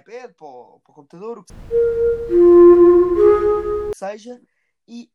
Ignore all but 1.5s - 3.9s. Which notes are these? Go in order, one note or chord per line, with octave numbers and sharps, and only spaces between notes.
A#4
F4
G#4